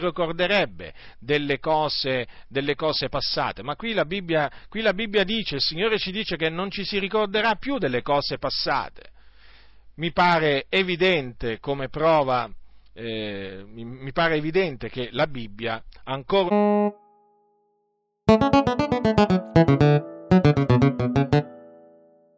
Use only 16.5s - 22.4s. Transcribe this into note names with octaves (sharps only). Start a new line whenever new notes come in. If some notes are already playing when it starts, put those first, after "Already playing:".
Already playing: G#3
A3
C#4
C#4
B3
D4
B3
A3
G#3
F#3
E3
C#3
D3
F#3
D3
C#3
B2
C#3
B2
C#3
D3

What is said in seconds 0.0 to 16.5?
ricorderebbe delle cose, delle cose passate, ma qui la, Bibbia, qui la Bibbia dice, il Signore ci dice che non ci si ricorderà più delle cose passate. Mi pare evidente come prova eh, mi, mi, pare evidente che la Bibbia ancora